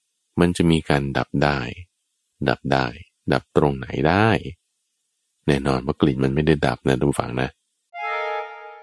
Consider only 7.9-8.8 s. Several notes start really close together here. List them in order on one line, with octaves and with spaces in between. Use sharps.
F5 G#5 A4 D#5 A#4